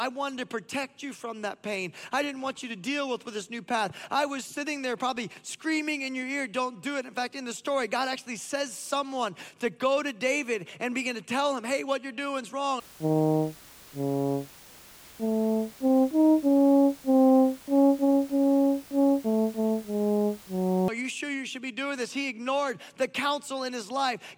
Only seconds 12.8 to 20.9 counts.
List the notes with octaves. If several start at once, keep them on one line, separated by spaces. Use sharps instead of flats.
D#3
C#3
A3
C4
D#4
C#4
C4
C#4
C#4
C#4
C#4
A3
A3
G#3
F#3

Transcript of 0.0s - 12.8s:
I wanted to protect you from that pain. I didn't want you to deal with, with this new path. I was sitting there probably screaming in your ear, don't do it. In fact, in the story, God actually says someone to go to David and begin to tell him, hey, what you're doing is wrong.